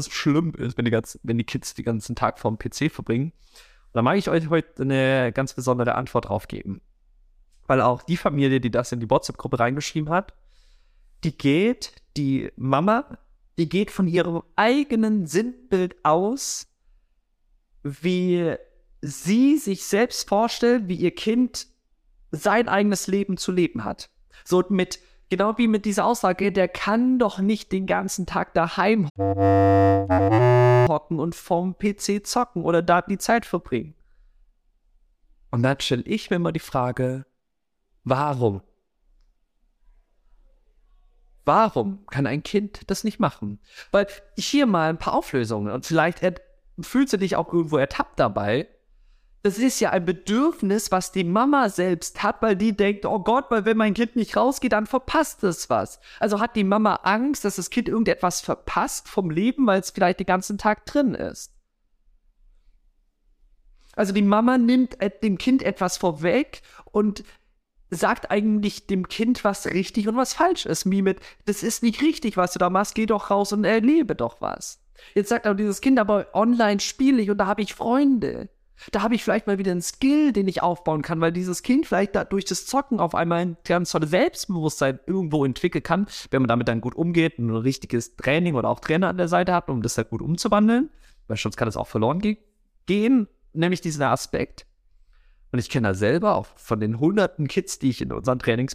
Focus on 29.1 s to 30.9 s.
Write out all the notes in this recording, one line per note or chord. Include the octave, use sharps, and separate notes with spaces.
G2
G2
F#2
G2
A2
B2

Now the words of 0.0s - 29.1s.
so schlimm ist, wenn die, ganzen, wenn die Kids den ganzen Tag vorm PC verbringen. Da mag ich euch heute eine ganz besondere Antwort drauf geben. Weil auch die Familie, die das in die WhatsApp-Gruppe reingeschrieben hat, die geht, die Mama, die geht von ihrem eigenen Sinnbild aus, wie sie sich selbst vorstellt, wie ihr Kind sein eigenes Leben zu leben hat. So mit, genau wie mit dieser Aussage, der kann doch nicht den ganzen Tag daheim